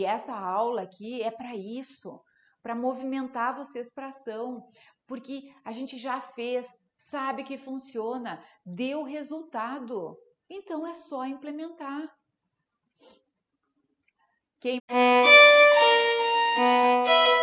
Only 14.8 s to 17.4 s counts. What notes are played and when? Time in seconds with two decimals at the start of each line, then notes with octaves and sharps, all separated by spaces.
14.91 B3
15.25 D5 D6
15.74 A#4 A#5
16.21 A#5
16.57 B3
17.05 B4 E5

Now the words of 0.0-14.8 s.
essa aula aqui é para isso, para movimentar vocês para ação, porque a gente já fez, sabe que funciona, deu resultado. Então é só implementar. Quem